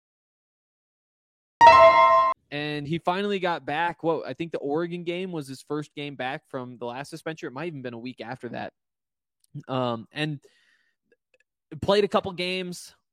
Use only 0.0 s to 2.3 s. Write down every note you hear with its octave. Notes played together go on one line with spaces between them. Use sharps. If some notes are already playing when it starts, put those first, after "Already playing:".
A#5
E5
C6